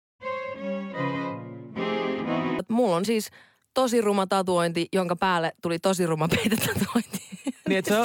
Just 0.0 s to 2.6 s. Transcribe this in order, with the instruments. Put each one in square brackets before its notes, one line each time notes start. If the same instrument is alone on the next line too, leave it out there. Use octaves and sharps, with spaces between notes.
[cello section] C5 C#5
G3 C#4 C#5
C#3 F3 B4 C5 D#5
A#2
F3 A3 C4 D#4 G4 G#4
E3 B3 C4 D#4 E4 F#4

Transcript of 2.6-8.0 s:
että mulla on siis tosi ruma tatuointi, jonka päälle tuli tosi ruma peitetatuointi. Niin, että